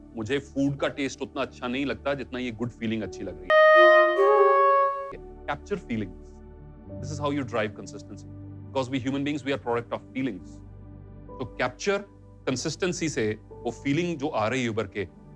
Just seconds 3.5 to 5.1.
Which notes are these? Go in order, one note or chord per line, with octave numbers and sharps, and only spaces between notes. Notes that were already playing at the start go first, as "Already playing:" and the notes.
Already playing: D#5
F4
G4 C#5
G#4
G4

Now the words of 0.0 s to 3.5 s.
मुझे food का taste उतना अच्छा नहीं लगता जितना ये गुड फीलिंग अच्छी लग रही